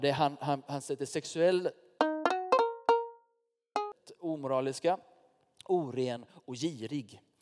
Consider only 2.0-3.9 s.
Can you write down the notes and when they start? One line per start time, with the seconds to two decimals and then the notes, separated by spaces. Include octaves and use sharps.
2.01 D#4
2.25 F4
2.30 F#4
2.52 C5
2.59 A#4
2.89 A#4
3.76 G#4